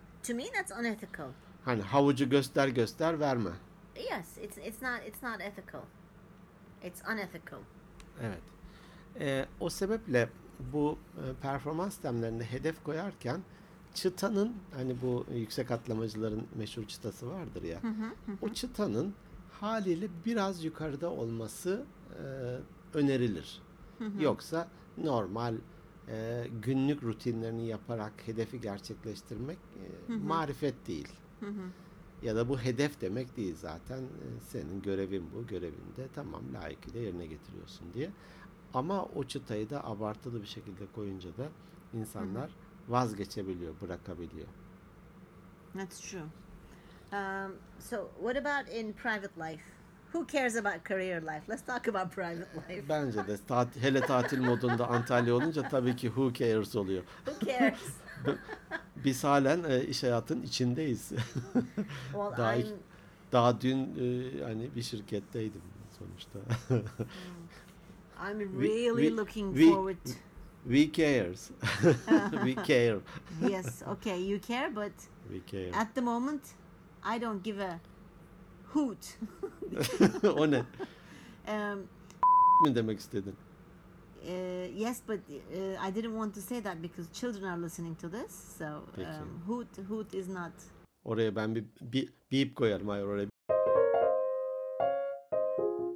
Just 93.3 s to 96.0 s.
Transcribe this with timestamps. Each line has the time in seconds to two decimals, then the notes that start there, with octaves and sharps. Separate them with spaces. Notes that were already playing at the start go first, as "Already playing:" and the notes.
93.49 C5 D#5
93.66 C5
93.75 A#4 C#5
93.94 F5
94.01 C5 D#5
94.80 C#5 F5
95.32 C5 D#5
95.58 F4 G#4
95.79 F4